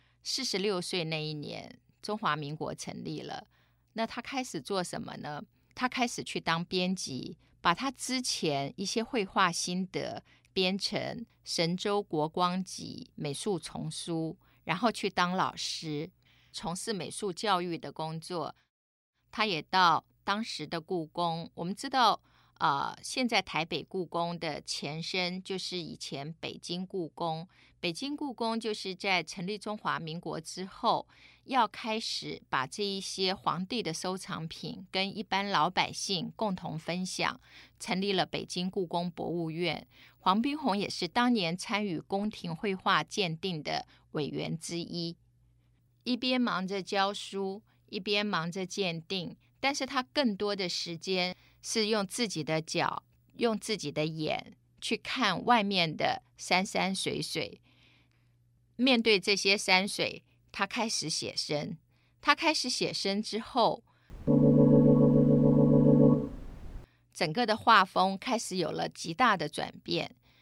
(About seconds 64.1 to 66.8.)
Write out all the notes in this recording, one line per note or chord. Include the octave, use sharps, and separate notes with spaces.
D3 A3 B3 C#4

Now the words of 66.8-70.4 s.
整个的画风开始有了极大的转变。